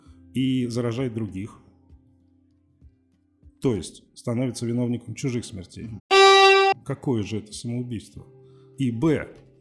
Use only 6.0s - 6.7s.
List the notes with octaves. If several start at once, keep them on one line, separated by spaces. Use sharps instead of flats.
G4